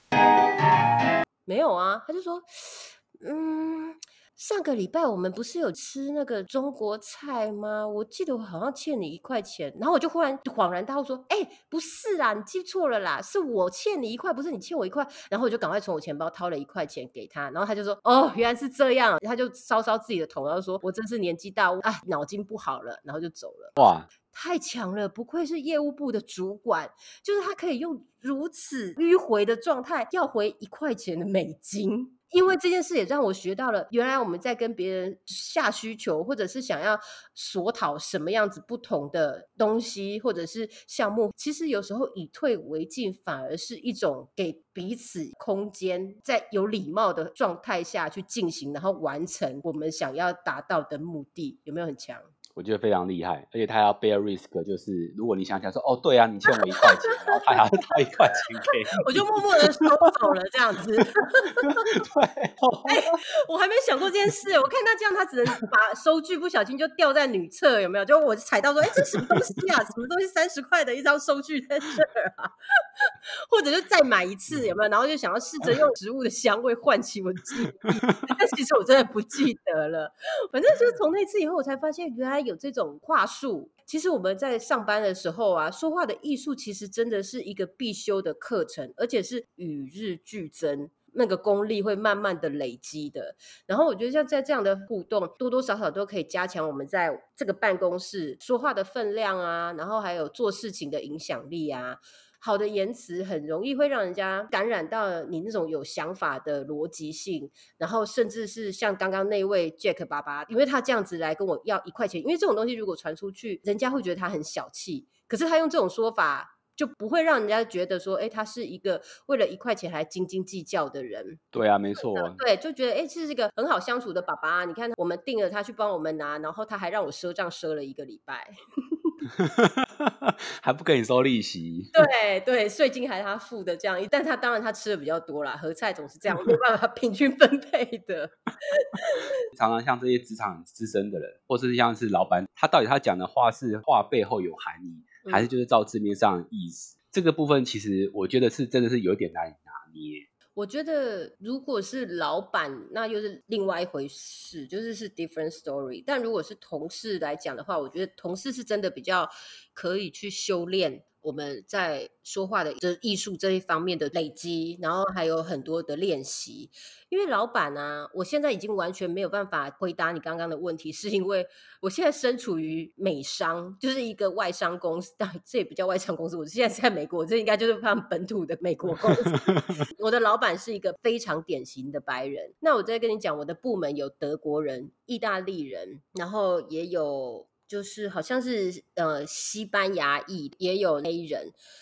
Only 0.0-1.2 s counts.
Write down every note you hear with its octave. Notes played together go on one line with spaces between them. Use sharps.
G#3 B3 D#4 G#4 F#5
G4
D3 F#3 G#3
A#2 G#5
E3 G#3 C4 E4 F4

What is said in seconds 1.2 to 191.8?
没有啊。他就说，嗯。上个礼拜我们不是有吃那个中国菜吗？我记得我好像欠你一块钱，然后我就忽然恍然大悟说：“哎，不是啦，你记错了啦，是我欠你一块，不是你欠我一块。”然后我就赶快从我钱包掏了一块钱给他，然后他就说：“哦，原来是这样。”他就搔搔自己的头，然后说：“我真是年纪大，啊，脑筋不好了。”然后就走了。哇，太强了，不愧是业务部的主管，就是他可以用如此迂回的状态要回一块钱的美金。因为这件事也让我学到了，原来我们在跟别人下需求，或者是想要索讨什么样子不同的东西，或者是项目，其实有时候以退为进，反而是一种给彼此空间，在有礼貌的状态下去进行，然后完成我们想要达到的目的，有没有很强？我觉得非常厉害，而且他要 bear risk，就是如果你想想说，哦，对啊，你欠我一块钱，然后他还要掏一块钱给， 我就默默的收走了这样子。对，哎，我还没想过这件事，我看他这样，他只能把收据不小心就掉在女厕，有没有？就我踩到说，哎，这什么东西啊？什么东西三十块的一张收据在这儿啊？或者就再买一次，有没有？然后就想要试着用植物的香味唤起我记忆，但其实我真的不记得了。反正就是从那次以后，我才发现原来。有有这种话术，其实我们在上班的时候啊，说话的艺术其实真的是一个必修的课程，而且是与日俱增，那个功力会慢慢的累积的。然后我觉得像在这样的互动，多多少少都可以加强我们在这个办公室说话的分量啊，然后还有做事情的影响力啊。好的言辞很容易会让人家感染到你那种有想法的逻辑性，然后甚至是像刚刚那位 Jack 爸爸，因为他这样子来跟我要一块钱，因为这种东西如果传出去，人家会觉得他很小气。可是他用这种说法，就不会让人家觉得说，哎，他是一个为了一块钱还斤斤计较的人。对啊，没错。对，就觉得哎，这是一个很好相处的爸爸。你看，我们定了他去帮我们拿，然后他还让我赊账赊了一个礼拜。还不跟你收利息？对对，税金还是他付的，这样。但他当然他吃的比较多啦，合菜总是这样，没办法 平均分配的。常常像这些职场资深的人，或是像是老板，他到底他讲的话是话背后有含义，还是就是照字面上意思？这个部分其实我觉得是真的是有点难以拿捏。我觉得，如果是老板，那又是另外一回事，就是是 different story。但如果是同事来讲的话，我觉得同事是真的比较可以去修炼，我们在说话的这艺术这一方面的累积，然后还有很多的练习。因为老板啊，我现在已经完全没有办法回答你刚刚的问题，是因为我现在身处于美商，就是一个外商公司，但这也不叫外商公司。我现在在美国，这应该就是他们本土的美国公司。我的老板是一个非常典型的白人。那我再跟你讲，我的部门有德国人、意大利人，然后也有就是好像是呃西班牙裔，也有黑人。